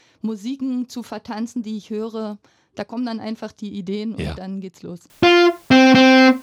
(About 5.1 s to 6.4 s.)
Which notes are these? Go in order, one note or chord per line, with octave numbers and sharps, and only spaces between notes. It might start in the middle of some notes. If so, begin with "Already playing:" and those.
F4
C4
C4